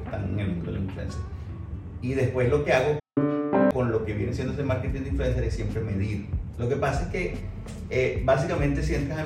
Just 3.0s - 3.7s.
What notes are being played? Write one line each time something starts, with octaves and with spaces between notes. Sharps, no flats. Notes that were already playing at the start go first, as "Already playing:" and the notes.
D3
G3 C4